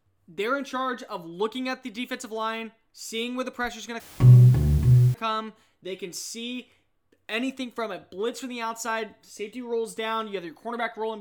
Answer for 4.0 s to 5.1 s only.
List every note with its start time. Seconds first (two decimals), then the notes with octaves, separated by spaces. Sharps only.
4.20 B2 G3
4.54 D2
4.83 B2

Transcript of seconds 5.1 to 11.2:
to come. They can see anything from a blitz from the outside, safety rolls down, you have your cornerback rolling